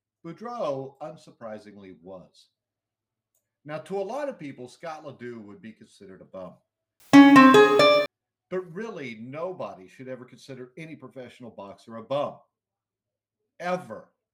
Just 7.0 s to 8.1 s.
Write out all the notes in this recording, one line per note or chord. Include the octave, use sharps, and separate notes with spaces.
C#4
C4
G#4
D5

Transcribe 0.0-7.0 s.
Boudreaux, unsurprisingly, was. Now, to a lot of people, Scott LeDoux would be considered a bum.